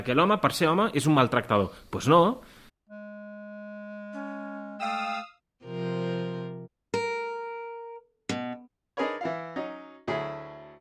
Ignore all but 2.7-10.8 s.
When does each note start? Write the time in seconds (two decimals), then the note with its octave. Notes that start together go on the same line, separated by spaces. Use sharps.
2.89 G#3
4.13 C#4
4.80 A3 F5 G5 D#6 E6
5.65 C3 F3 A#4
6.94 A#4
8.29 B2
8.97 D4 D#4 G#4 A#4 B4 C#5
9.21 E3 E4 F5
9.56 F#3 C#4 D#4
10.07 D2 F#3 A3 E4 G#4